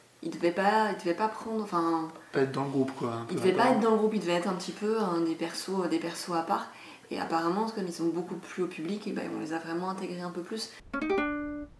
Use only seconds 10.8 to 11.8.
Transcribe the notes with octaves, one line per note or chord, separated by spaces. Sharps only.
C#4
D#4
G4
D4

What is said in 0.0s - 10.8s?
Ils devaient pas, ils devaient pas prendre, enfin, Pas être dans le groupe, quoi. devaient à pas être dans le groupe. Ils devaient être un petit peu hein, des persos, des persos à part. Et apparemment, comme ils sont beaucoup plus au public, et ben, on les a vraiment intégrés un peu plus.